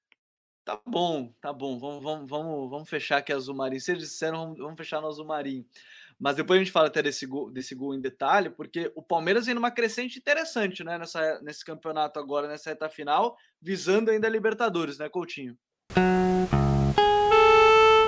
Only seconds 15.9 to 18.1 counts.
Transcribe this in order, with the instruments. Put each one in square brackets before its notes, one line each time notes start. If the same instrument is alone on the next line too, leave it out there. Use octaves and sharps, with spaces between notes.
[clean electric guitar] F#3
C#2
G#4
[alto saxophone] A4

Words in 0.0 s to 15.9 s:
Tá bom, tá bom. Vamos, vamos, vamos, vamos fechar aqui azul marinho. Vocês disseram, vamos, vamos fechar no azul marinho. Mas depois a gente fala até desse gol, desse gol em detalhe, porque o Palmeiras vem numa crescente interessante, né? Nessa, nesse campeonato agora, nessa reta final, visando ainda a Libertadores, né, Coutinho?